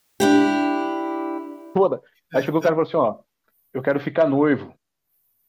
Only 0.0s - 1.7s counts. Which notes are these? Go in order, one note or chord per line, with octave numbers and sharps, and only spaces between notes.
D4 E4 G4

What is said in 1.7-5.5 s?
vou dar. Aí chegou o cara e falou assim, ó, eu quero ficar noivo.